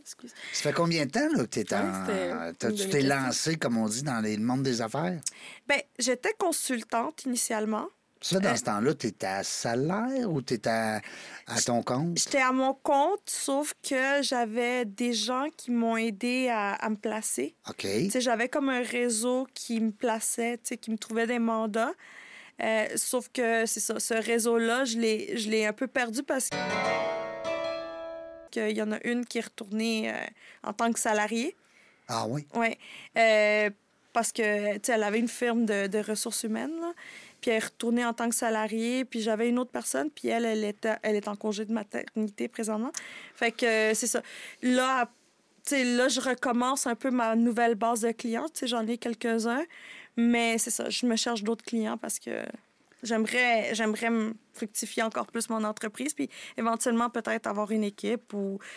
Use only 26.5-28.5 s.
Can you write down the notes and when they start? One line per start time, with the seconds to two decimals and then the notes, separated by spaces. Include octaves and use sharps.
26.51 D3 F#3 B3 B4 B5
26.70 G#3 C4 F#4 F5
26.84 E4 A#4 C#5 D#5 F5
27.44 E4 D5 A5
27.64 G#5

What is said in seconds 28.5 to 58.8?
qu'il y en a une qui est retournée euh, en tant que salariée. Ah oui? Oui. Parce que, tu sais, elle avait une firme de, de ressources humaines, là. Puis elle est retournée en tant que salariée. Puis j'avais une autre personne, puis elle, elle, est en congé de maternité présentement. Fait que euh, c'est ça. Là, là, je recommence un peu ma nouvelle base de clients. J'en ai quelques-uns. Mais c'est ça, je me cherche d'autres clients parce que j'aimerais, j'aimerais me fructifier encore plus mon entreprise, puis éventuellement peut-être avoir une équipe ou